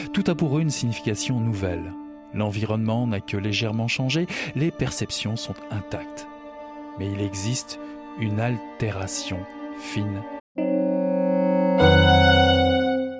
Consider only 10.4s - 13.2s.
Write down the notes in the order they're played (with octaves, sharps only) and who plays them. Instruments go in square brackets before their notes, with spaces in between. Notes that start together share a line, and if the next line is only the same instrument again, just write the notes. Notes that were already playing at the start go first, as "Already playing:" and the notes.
[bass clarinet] F#3 [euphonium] C4 [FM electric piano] D#4
[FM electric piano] F2 D#3 B4 [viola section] F#5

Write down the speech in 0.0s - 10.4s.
tout a pour eux une signification nouvelle. L'environnement n'a que légèrement changé, les perceptions sont intactes. Mais il existe une altération fine